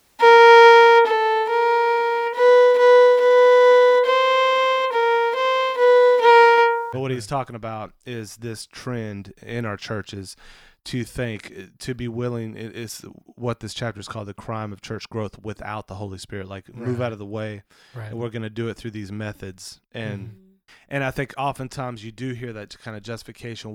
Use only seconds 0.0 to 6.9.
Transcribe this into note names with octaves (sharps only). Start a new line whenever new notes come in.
A#4
A4
A#4
B4
B4
B4
C5
A#4
C5
B4
A#4